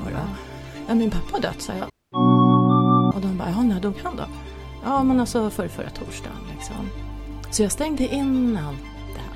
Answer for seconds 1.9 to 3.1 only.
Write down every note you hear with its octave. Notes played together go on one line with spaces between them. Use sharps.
B2 F#3 B3 D4 C#6
D6